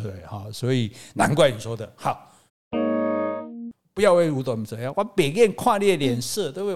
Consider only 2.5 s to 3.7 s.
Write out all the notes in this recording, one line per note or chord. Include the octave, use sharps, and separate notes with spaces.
G#2 A#3 D#4 C#5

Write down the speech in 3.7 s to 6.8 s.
不要为五斗米折腰。我别人看你的脸色，对不对？